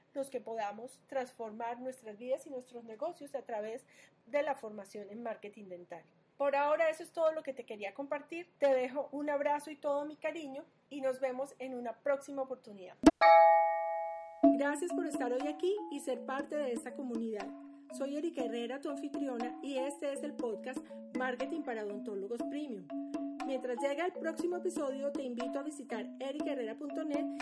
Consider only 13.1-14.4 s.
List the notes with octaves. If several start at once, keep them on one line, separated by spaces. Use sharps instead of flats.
E5 G#5 D6 A#6 C#7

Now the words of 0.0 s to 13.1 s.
los que podamos transformar nuestras vidas y nuestros negocios a través de la formación en marketing dental. Por ahora eso es todo lo que te quería compartir. Te dejo un abrazo y todo mi cariño y nos vemos en una próxima oportunidad.